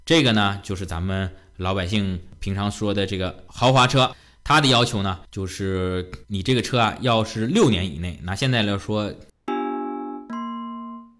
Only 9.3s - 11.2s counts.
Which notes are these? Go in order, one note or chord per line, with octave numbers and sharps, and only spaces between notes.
B3 D4 F4 G4 G#5 E6
A#3 C6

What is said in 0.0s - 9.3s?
这个呢，就是咱们老百姓平常说的这个豪华车。它的要求呢，就是你这个车啊，要是六年以内，拿现在来说，